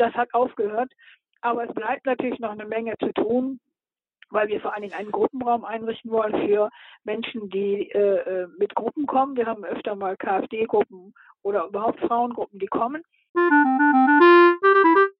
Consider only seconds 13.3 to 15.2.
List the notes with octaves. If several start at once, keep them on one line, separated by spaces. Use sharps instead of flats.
F4
D4
C4
D4
C4
D4
F4
G4
G4
E4
G4